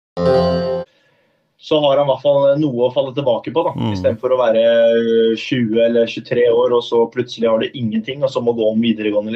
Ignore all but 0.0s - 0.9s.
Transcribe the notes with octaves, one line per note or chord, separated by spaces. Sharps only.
F2
C3
F3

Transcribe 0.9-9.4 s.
så har han i hvert fall noe å falle tilbake på. da, mm. Istedenfor å være 20 eller 23 år og så plutselig har det ingenting og så må gå om videregående.